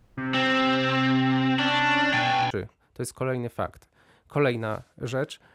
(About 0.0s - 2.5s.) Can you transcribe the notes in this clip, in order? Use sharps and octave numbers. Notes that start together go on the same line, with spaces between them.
C3
C4
C#4 D4
B2 G5 G#5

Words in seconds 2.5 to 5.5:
To jest kolejny fakt. Kolejna rzecz,